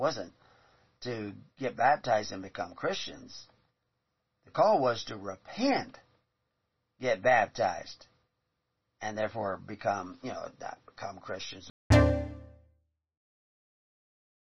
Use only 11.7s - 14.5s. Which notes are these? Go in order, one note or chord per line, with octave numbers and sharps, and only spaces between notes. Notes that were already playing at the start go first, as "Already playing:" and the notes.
D#2 A2 C4 D4 D5